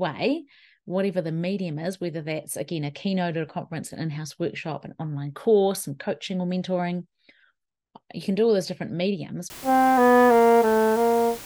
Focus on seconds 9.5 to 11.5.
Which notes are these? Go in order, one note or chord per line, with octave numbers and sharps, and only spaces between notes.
C4
B3
A#3
A3
A#3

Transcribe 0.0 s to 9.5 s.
way, whatever the medium is, whether that's again a keynote at a conference, an in house workshop, an online course, some coaching or mentoring, you can do all those different mediums,